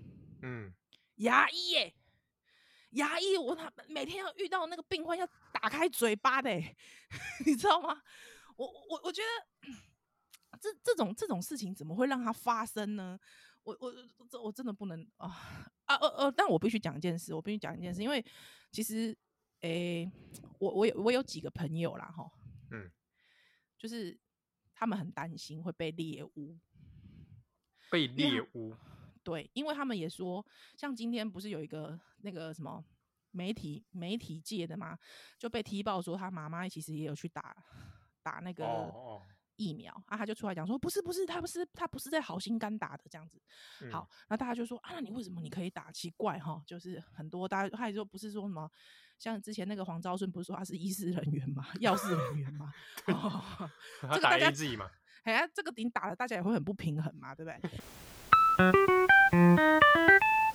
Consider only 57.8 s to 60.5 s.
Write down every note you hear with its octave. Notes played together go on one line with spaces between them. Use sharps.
E6
F#3
G4
F#4
G5
F3
D#4
D5
E4
G4
A5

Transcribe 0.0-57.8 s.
嗯，牙医耶，牙医，我他每天要遇到那个病患要打开嘴巴的，你知道吗？我我我觉得这这种这种事情怎么会让它发生呢？我我这我真的不能啊啊呃呃，但我必须讲一件事，我必须讲一件事，因为其实诶，我我有我有几个朋友啦，哈，嗯，就是。他们很担心会被猎污，被猎污。对，因为他们也说，像今天不是有一个那个什么媒体媒体界的嘛，就被踢爆说他妈妈其实也有去打打那个。疫苗啊，他就出来讲说，不是不是，他不是他不是在好心肝打的这样子。嗯、好，那大家就说啊，那你为什么你可以打？奇怪哈，就是很多大家他也说不是说什么，像之前那个黄昭顺不是说他是医师人员 嘛，药事人员嘛，哦、他打 AZ 嘛，哎呀，这个顶打了，大家也会很不平衡嘛，对不对？